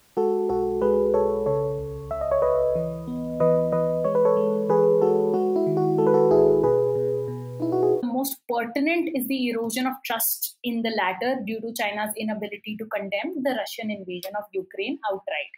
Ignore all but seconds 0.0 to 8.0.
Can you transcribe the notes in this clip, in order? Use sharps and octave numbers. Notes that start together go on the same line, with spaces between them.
G#3 F#4 A4
B1 F#4 A4
G#3 G#4 B4
B1 A4 C#5
C#3 A4 C#5
C#2
C#2 E5
D#5
C#5
C#2 B4 D#5
E3
B3
E3 B4 D#5
E3 B4 D#5
G#3 C#5
B4
A4 C#5
G#3
E3 G#4 B4
G#3 F#4 A4
G#3 F#4
E4
D#3
F#4
G#3 A4
B4
F#4 A4
A1 E4 G#4
B2 G#4 B4
B2
B2
D#4 E4
F#4
G#4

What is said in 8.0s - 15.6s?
most pertinent is the erosion of trust in the latter due to China's inability to condemn the Russian invasion of Ukraine outright.